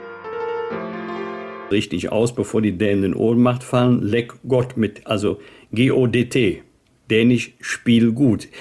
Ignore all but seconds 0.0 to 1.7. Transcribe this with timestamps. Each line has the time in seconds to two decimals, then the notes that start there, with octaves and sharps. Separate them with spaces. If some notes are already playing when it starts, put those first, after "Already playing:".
Already playing: G2 F3 F4 A#4
0.24 A4
0.33 A#4
0.40 A4
0.48 A#4
0.57 A4
0.70 A2 F3 A3 G4
0.93 F4
1.08 F4
1.16 G4